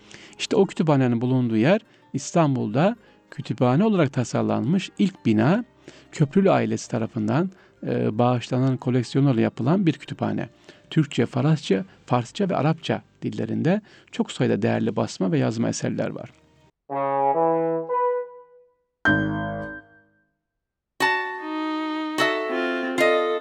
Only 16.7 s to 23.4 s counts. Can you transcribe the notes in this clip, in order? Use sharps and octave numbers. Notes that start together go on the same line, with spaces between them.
C#3
E3
B4
G#1 G6
F#4 A5
D#4
F#4 A4 E5
C4 F4
F4 A4 D#5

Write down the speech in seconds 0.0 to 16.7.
İşte o kütüphanenin bulunduğu yer İstanbul'da kütüphane olarak tasarlanmış ilk bina Köprülü ailesi tarafından e, bağışlanan koleksiyonlarla yapılan bir kütüphane. Türkçe, Farsça, Farsça ve Arapça dillerinde çok sayıda değerli basma ve yazma eserler var.